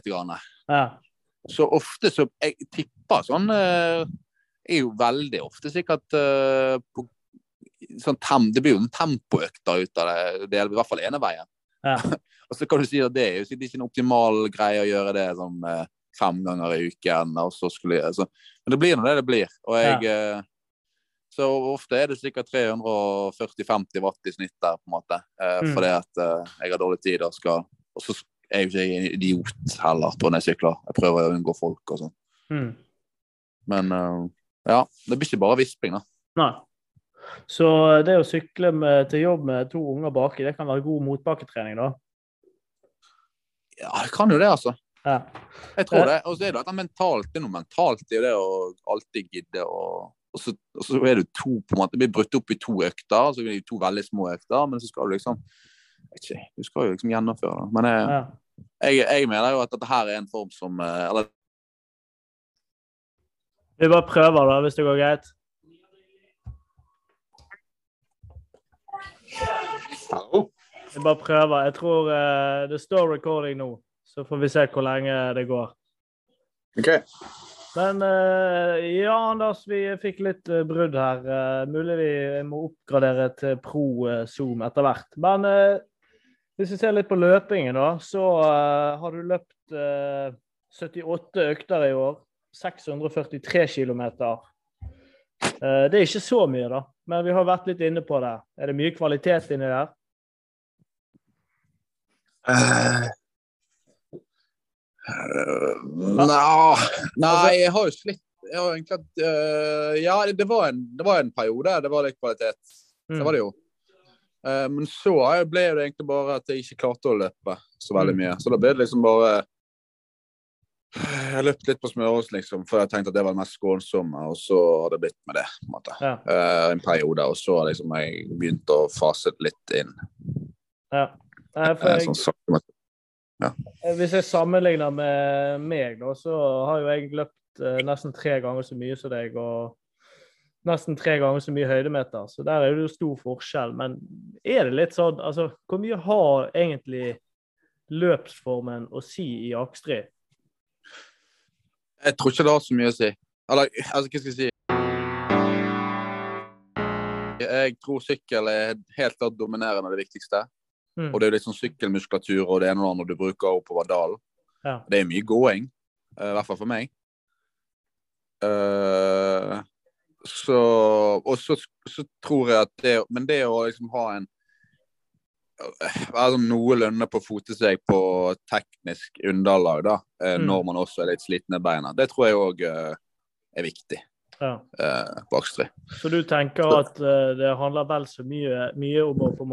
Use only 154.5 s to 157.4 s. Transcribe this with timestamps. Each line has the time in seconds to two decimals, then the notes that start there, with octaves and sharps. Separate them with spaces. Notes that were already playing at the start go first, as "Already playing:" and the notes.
154.69 F2 B2 F#4
155.30 A2 G3 D4 F#5
156.76 A#1 G#3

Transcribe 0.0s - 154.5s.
Grann. Ja. Så ofte så Jeg tipper sånn eh, er jo veldig ofte sikkert eh, på, sånn tem, Det blir jo en tempoøkter ut av det, det i hvert fall ene veien. Ja. og så kan du si at det er jo sikkert ikke en optimal greie å gjøre det sånn eh, fem ganger i uken. Og så skulle jeg, så, men det blir nå det det blir. Og jeg Ja. Så ofte er det sikkert 340-50 watt i snitt der, på en måte. Eh, Mm. Fordi at eh, jeg har dårlig tid og skal Og så er jo ikke en idiot heller på når jeg sykler. Jeg prøver å unngå folk og sånn. Mm. Men eh, ja, det blir ikke bare visping, da. Nei. Så det å sykle med, til jobb med to unger baki, det kan være god motbakketrening, da? Ja, det kan jo det, altså. Ja. Jeg tror det. Og så er det dette mentalt. Det er noe mentalt i det å alltid gidde å og så, og så er det to på en måte, det blir brutt opp i to økter, så blir det to veldig små økter, men så skal du liksom ikke, Du skal jo liksom gjennomføre det. Men jeg, ja. jeg, jeg mener jo at dette her er en form som eh, Eller Vi bare prøver, da, hvis det går greit. Vi bare prøver. Jeg tror uh, det står recording nå, så får vi se hvor lenge det går. OK. Men eh, ja, Anders, vi fikk litt eh, brudd her. Eh, mulig vi må oppgradere til pro Zoom etter hvert. Men hvis vi ser litt på løpingen, da, så har du løpt eh, 78 økter i år. 643 km. Eh, det er ikke så mye, da, men vi har vært litt inne på det. Er det mye kvalitet inni der? Uh, eh, Nja Nei, jeg har jo slitt jeg har egentlig hatt eh, Ja, det var, en, det var en periode det var litt kvalitet. Det var det jo. Uh, men så ble det egentlig bare at jeg ikke klarte å løpe så veldig mye. Så da ble det liksom bare Jeg løp litt på smørhus, liksom, for jeg tenkte at det var det mest skånsomme, og så har det blitt med det. på en måte. Ja. Uh, en periode, og så har liksom jeg begynt å fase litt inn. ja. Nei, for Eh, jeg, sånn men- Eh, Hvis jeg sammenligner med meg, da, så har jo jeg løpt eh, nesten tre ganger så mye som deg. Og nesten tre ganger så mye høydemeter. Så der er det jo stor forskjell. Men er det litt sånn Altså, hvor mye har egentlig løpsformen å si i Akstrid? Jeg tror ikke det har så mye å si. Eller, altså, hva skal jeg si?